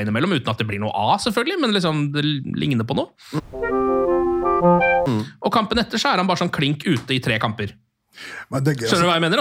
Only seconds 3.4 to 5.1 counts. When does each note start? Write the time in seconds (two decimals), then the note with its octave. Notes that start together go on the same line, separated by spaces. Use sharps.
3.52 C3
3.62 A#4
3.70 C4 G4
3.88 F3
4.06 C4 F4
4.25 C4
4.43 F3 G4
4.61 F3
4.79 F3 G5